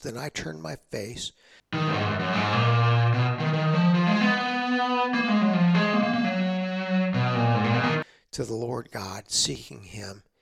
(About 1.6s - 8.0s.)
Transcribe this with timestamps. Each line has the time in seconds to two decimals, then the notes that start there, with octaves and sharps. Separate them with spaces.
1.73 D#3
1.88 F#2
1.94 G#2
2.06 F#2
2.19 F#2
2.33 G#2
2.53 A#2
3.14 B2
3.40 D#3
3.53 D#3
3.73 F3
3.94 F3
4.07 G#3
4.21 B3
5.14 A#3
5.28 G#3
5.41 F#3
5.53 F3
5.75 G#3
5.93 A#3
6.03 A#3
6.14 A#3
6.24 F#3
7.14 B2
7.35 A#2
7.55 G#2
7.64 A#2
7.74 B2
7.84 D#3